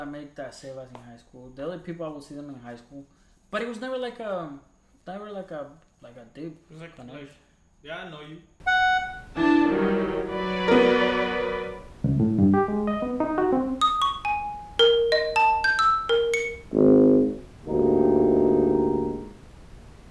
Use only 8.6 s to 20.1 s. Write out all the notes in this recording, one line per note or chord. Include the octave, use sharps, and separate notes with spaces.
F#5
E3 D4 A5
D#3 F#3 G3
F#3 B4 D5
B3 A#4
C#2
A2
G2
G4
G#3
D#5
B3
D#4
F#4
C4
D#6
C#6
G#5
A#4
D#5
A5
G6
E6
A#4
C#7
G#1
D2 G#2 A#3 D#4 G4